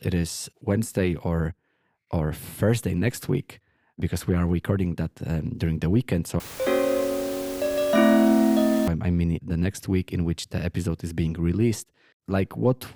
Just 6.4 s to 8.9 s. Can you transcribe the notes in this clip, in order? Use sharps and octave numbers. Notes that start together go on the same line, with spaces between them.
C5
A#3 C#4 F#4 A4 C#5
D5
D5
A3 C4 E4 E5
D#5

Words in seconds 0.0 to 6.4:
it is Wednesday or or Thursday next week, because we are recording that um, during the weekend, so